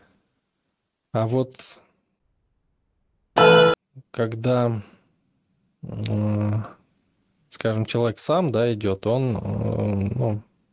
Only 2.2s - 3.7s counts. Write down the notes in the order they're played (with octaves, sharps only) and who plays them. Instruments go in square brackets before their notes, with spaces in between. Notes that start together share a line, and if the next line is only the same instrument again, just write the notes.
[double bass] E3 [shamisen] A3 [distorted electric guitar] B4 [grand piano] E6 F6 F#7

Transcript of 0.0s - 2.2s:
А вот